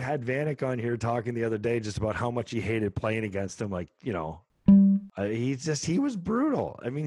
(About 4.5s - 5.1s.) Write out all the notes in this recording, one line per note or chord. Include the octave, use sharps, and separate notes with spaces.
G3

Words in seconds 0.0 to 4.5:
had Vanek on here talking the other day just about how much he hated playing against him. Like, you know,